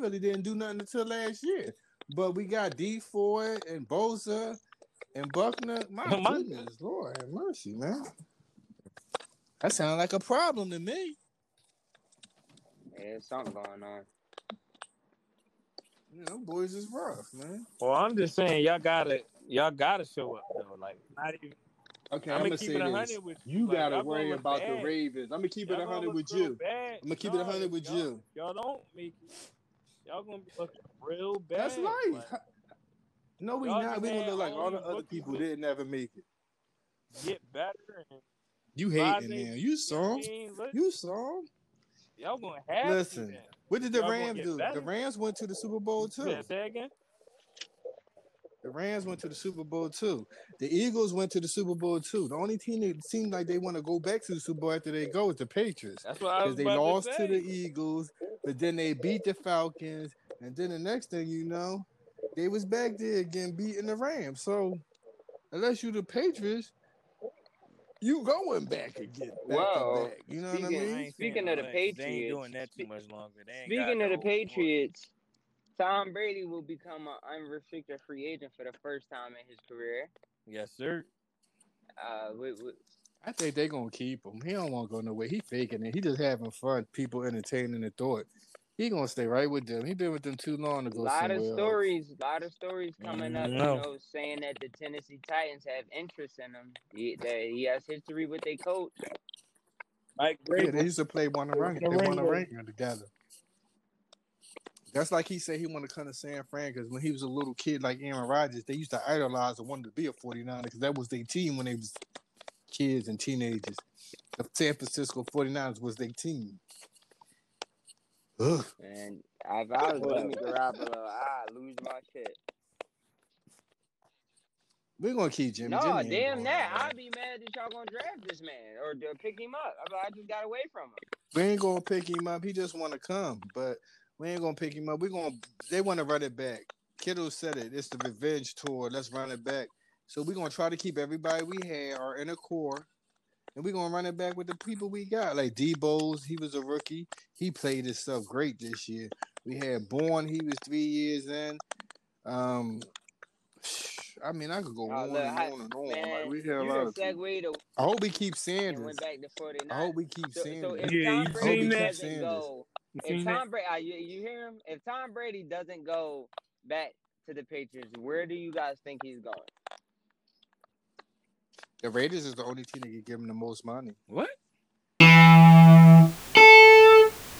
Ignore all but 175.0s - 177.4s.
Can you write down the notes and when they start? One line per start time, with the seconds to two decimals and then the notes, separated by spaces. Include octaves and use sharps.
175.01 E3
176.37 A4